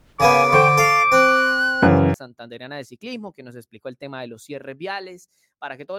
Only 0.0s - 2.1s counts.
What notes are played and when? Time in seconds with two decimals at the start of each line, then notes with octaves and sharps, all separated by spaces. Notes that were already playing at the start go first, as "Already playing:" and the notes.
0.20 C#3 A#3 B3 G#5 D6
0.52 D3 C5 G5 C#6
0.78 A4 F5
1.12 C4 F#6
1.82 F#2 C#3 E3